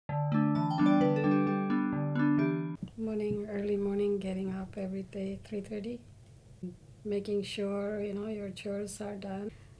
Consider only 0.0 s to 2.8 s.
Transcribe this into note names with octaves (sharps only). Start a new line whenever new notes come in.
D3
A3 D4
E3 A5
G5
G3 B3 D4
D5
D3 B4
A4
G3 D4
G4
G3 G4
B3 D4
D3
B3 D4
E3 G4